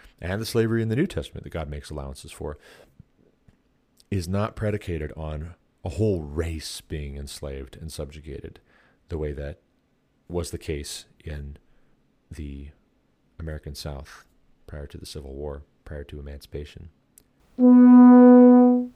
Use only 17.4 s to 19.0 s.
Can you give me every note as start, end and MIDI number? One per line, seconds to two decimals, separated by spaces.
17.61 18.81 59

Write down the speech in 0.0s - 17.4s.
and the slavery in the New Testament that God makes allowances for, is not predicated on a whole race being enslaved and subjugated the way that was the case in the American South prior to the Civil War, prior to emancipation.